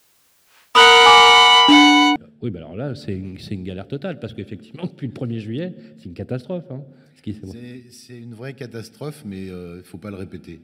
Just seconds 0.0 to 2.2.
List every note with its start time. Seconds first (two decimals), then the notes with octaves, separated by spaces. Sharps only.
0.75 A#4 F#5 B5 D#6 F#6
1.06 G#5 D6
1.68 D4 F#5